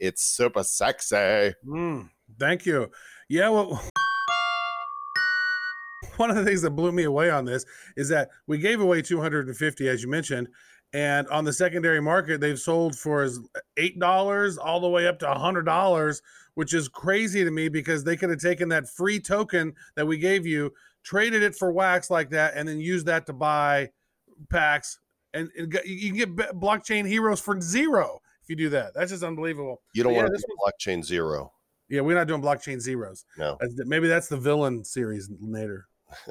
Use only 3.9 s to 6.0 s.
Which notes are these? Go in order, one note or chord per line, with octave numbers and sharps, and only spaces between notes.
C#6 G6
F5 D6
F#6 A#6